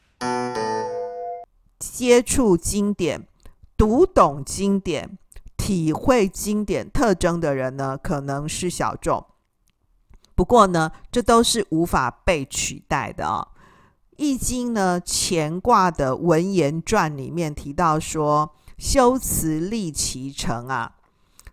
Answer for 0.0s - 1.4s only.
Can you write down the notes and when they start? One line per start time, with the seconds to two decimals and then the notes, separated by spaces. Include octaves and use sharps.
0.21 B2 A5
0.55 A2 B4
0.88 F5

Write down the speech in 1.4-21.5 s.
接触经典、读懂经典、体会经典特征的人呢可能是小众。不过呢，这都是无法被取代的啊、哦。《易经》呢乾卦的文言传里面提到说：“修辞立其成啊。”